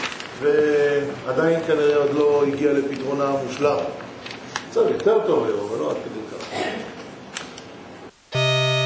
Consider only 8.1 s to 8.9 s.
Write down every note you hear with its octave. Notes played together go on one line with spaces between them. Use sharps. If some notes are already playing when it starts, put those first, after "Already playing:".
C3 D#5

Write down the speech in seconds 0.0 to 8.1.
ועדיין כנראה עוד לא הגיע לפתרונה המושלם. קצת יותר טוב היום, אבל לא עד כדי כך.